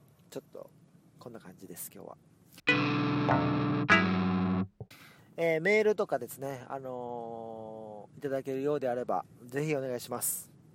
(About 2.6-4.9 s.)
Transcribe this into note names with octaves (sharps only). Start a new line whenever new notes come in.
B1 D3 B4
F2 C3
G2 F#3 G#3 E4 A#5